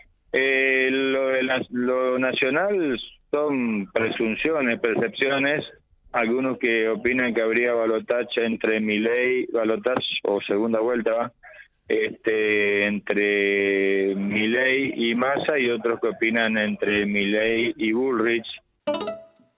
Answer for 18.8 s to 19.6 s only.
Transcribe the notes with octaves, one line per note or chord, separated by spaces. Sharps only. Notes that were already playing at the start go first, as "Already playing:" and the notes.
D4
E4
G#4
E5